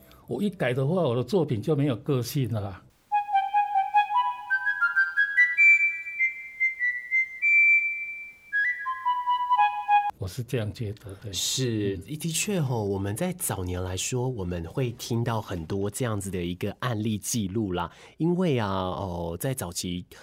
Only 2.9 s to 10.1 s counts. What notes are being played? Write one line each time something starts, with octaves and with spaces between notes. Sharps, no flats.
G#5
G5
G#5
G5
G#5
B5
G6
G#6
F6
G6
G#6
B6
D7
C7
C7
B6
C7
D7
G#6
B6
C6
B5
B5
B5
G#5
G#5